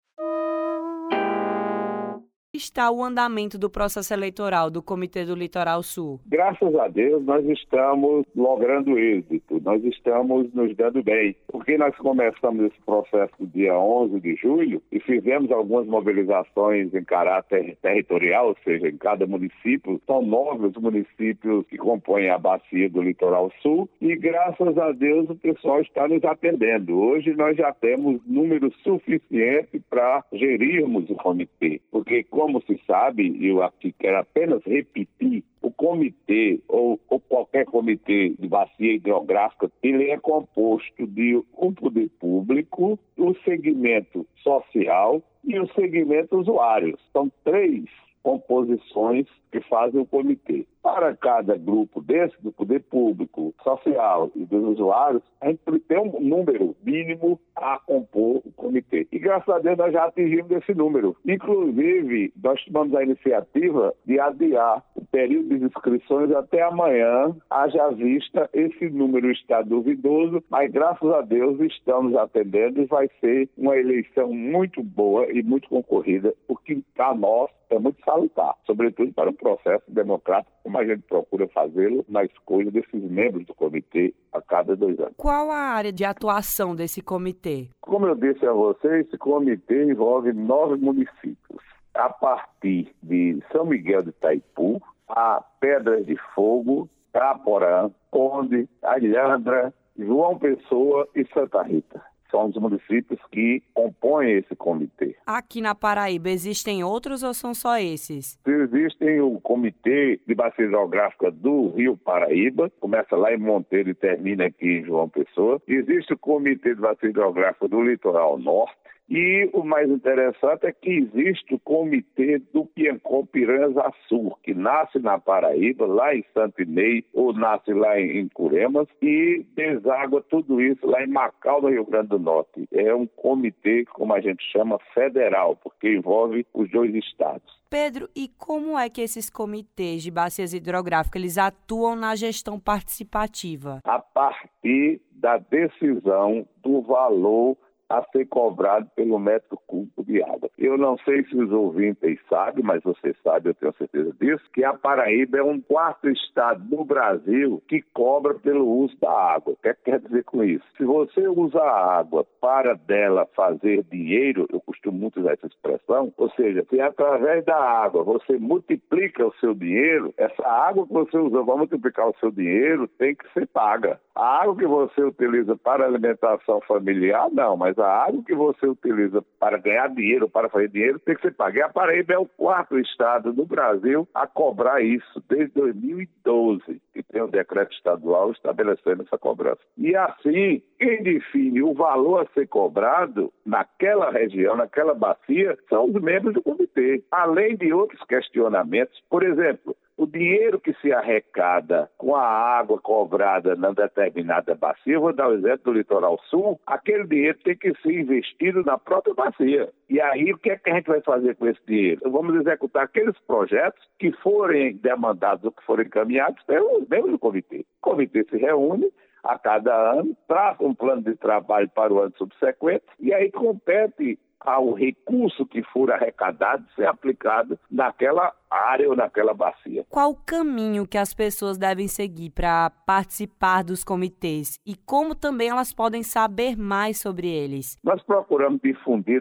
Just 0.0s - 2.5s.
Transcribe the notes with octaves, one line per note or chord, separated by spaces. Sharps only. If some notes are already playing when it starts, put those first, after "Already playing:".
E4 D#5
A#2 G#3 G4 G5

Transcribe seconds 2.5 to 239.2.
está o andamento do processo eleitoral do Comitê do Litoral Sul? Graças a Deus, nós estamos logrando êxito, nós estamos nos dando bem. Porque nós começamos esse processo no dia 11 de julho e fizemos algumas mobilizações em caráter territorial, ou seja, em cada município. São nove os municípios que compõem a bacia do Litoral Sul e, graças a Deus, o pessoal está nos atendendo. Hoje nós já temos número suficiente para gerirmos o comitê. Porque, como se sabe, eu aqui quero apenas repetir, o comitê ou, ou, qualquer comitê de bacia hidrográfica, ele é composto de um poder público, um segmento social e um segmento usuário. São três composições que fazem o comitê. Para cada grupo desse, do poder público, social e dos usuários, a gente tem um número mínimo a compor o comitê. E graças a Deus nós já atingimos esse número. Inclusive, nós tomamos a iniciativa de adiar período de inscrições até amanhã, haja vista esse número está duvidoso, mas graças a Deus estamos atendendo e vai ser uma eleição muito boa e muito concorrida, o que para nós é muito salutar, sobretudo para o processo democrático, como a gente procura fazê-lo na escolha desses membros do comitê a cada dois anos. Qual a área de atuação desse comitê? Como eu disse a você, esse comitê envolve nove municípios. A partir de São Miguel de Itaipu, a Pedras de Fogo, Caporã, Conde, Alhandra, João Pessoa e Santa Rita são os municípios que compõem esse comitê. Aqui na Paraíba existem outros ou são só esses? Existem o Comitê de Bacia Hidrográfica do Rio Paraíba, começa lá em Monteiro e termina aqui em João Pessoa. Existe o Comitê de Bacia Hidrográfica do Litoral Norte, e o mais interessante é que existe o comitê do Piancó Piranhas Sul, que nasce na Paraíba, lá em Santo Inês, ou nasce lá em, Curemas, e deságua tudo isso lá em Macau, no Rio Grande do Norte. É um comitê, como a gente chama, federal, porque envolve os dois estados. Pedro, e como é que esses comitês de bacias hidrográficas eles atuam na gestão participativa? A partir da decisão do valor a ser cobrado pelo metro cúbico de água. Eu não sei se os ouvintes sabem, mas você sabe, eu tenho certeza disso, que a Paraíba é um quarto estado do Brasil que cobra pelo uso da água. O que, é que quer dizer com isso? Se você usa a água para dela fazer dinheiro, eu costumo muito usar essa expressão, ou seja, se através da água você multiplica o seu dinheiro, essa água que você usou para multiplicar o seu dinheiro tem que ser paga. A água que você utiliza para alimentação familiar, não, mas a água que você utiliza para ganhar dinheiro, para fazer dinheiro, tem que ser paga. E a Paraíba é o quarto estado do Brasil a cobrar isso, desde 2012, que tem um decreto estadual estabelecendo essa cobrança. E assim, quem define o valor a ser cobrado naquela região, naquela bacia, são os membros do comitê, além de outros questionamentos. Por exemplo, o dinheiro que se arrecada com a água cobrada na determinada bacia, vou dar o exemplo do litoral sul, aquele dinheiro tem que ser investido na própria bacia. E aí, o que é que a gente vai fazer com esse dinheiro? Vamos executar aqueles projetos que forem demandados ou que forem encaminhados pelos membros do comitê. O comitê se reúne a cada ano, traça um plano de trabalho para o ano subsequente e aí compete ao recurso que for arrecadado ser aplicado naquela área ou naquela bacia. Qual o caminho que as pessoas devem seguir para participar dos comitês e como também elas podem saber mais sobre eles? Nós procuramos difundir